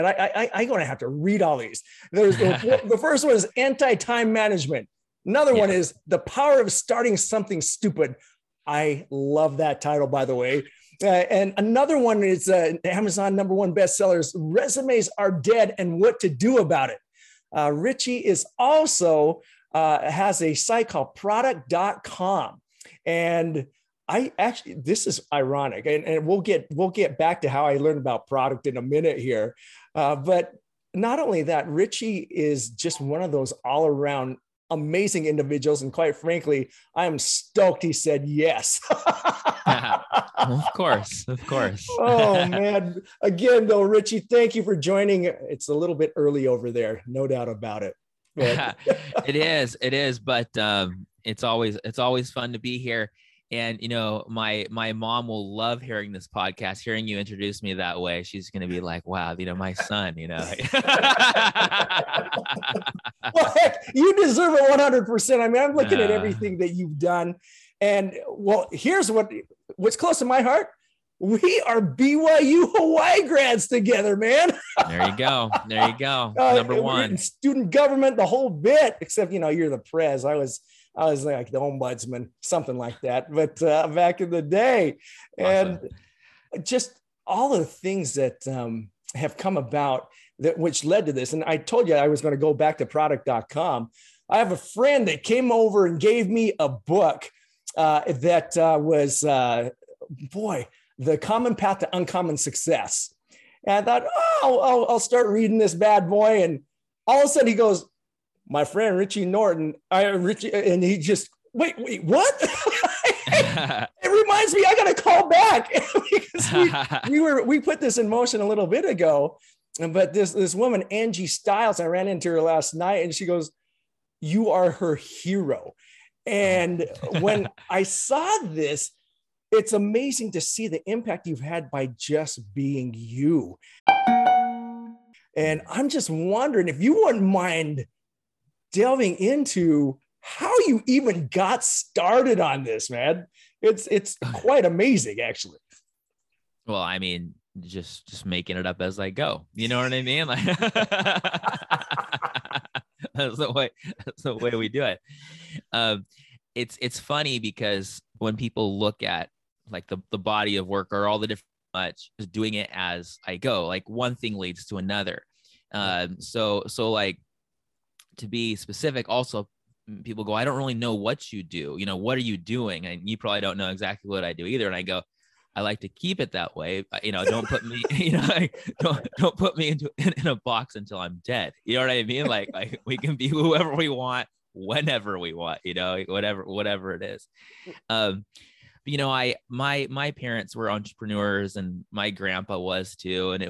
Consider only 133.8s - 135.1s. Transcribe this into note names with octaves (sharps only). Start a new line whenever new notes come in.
G5
A#3 F#5
F#5